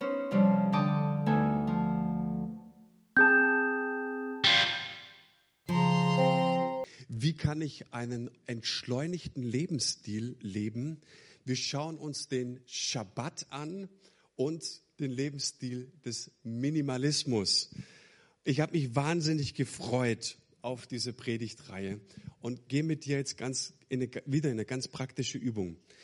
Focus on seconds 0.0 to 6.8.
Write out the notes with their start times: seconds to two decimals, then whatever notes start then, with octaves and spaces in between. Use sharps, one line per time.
0.01 B3 C#4 D#4 C5
0.31 F2 C3 F3 G3 C#4 D4
0.72 D3 G5 A5 D6 D#6
1.26 D2 A3 B3 D#4 E5 G#5
1.67 F3
3.17 C4 G#4 A5 G6
4.44 G3 F4
5.69 C#3 F3 A#5 C6
6.18 C4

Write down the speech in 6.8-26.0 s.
wie kann ich einen entschleunigten Lebensstil leben? Wir schauen uns den Schabbat an und den Lebensstil des Minimalismus. Ich habe mich wahnsinnig gefreut auf diese Predigtreihe und gehe mit dir jetzt ganz in eine, wieder in eine ganz praktische Übung.